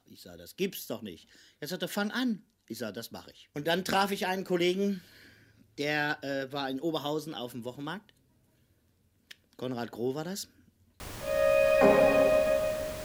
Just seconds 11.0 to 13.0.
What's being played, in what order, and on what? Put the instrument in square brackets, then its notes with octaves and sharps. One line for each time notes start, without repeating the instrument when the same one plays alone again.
[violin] C#5 D#5
[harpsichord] C#3 G#3 C4